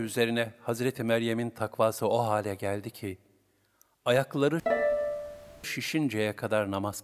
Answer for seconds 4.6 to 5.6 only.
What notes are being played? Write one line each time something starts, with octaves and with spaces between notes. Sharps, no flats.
D5 E5